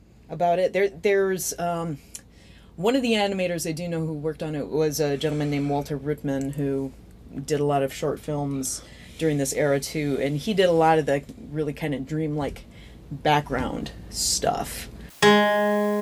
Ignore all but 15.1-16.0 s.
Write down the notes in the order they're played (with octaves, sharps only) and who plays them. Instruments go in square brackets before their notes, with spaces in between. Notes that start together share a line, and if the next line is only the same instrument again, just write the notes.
[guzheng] G#3